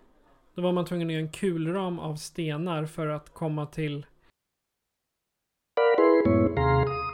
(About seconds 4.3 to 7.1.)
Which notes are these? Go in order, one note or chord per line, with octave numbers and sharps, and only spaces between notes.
A#4 D5 F5 F#5 B5
E4 G#4 B4 C6
F#2 A2 G#3 B3 E4 C#5
D#2 C3 G#4 F5 A#5 C6
D#6